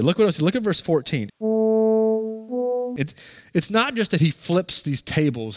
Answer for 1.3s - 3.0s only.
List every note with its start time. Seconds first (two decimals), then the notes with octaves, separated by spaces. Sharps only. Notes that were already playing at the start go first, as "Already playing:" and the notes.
1.42 A3
2.50 B3